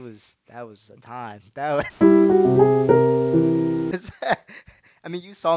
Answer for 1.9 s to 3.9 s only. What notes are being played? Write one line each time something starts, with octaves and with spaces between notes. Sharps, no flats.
G3 E4
F#4
C3
G4
G#4
C3 A#4
E3